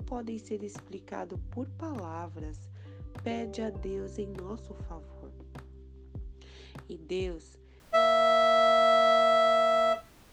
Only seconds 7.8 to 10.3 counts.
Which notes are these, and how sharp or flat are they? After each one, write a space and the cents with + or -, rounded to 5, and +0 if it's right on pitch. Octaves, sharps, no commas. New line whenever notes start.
A#3 +0 E5 +0